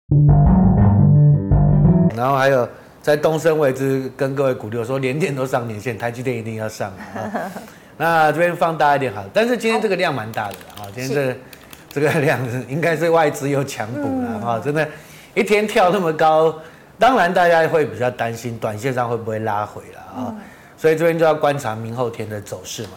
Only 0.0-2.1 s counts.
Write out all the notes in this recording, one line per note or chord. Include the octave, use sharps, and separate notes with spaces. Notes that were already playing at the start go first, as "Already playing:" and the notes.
D3
G1
G1 F#3 G#3
G1
G2 G3 A3
D3
G2
G2
G1
G2 G3
E3 F#3